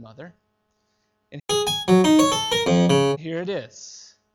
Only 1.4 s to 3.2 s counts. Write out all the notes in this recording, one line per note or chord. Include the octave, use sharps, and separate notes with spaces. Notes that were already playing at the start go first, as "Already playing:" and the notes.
G#4
G#5
F#3
D#4
C#5
A4
A#4
F2
C#3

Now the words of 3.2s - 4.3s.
here it is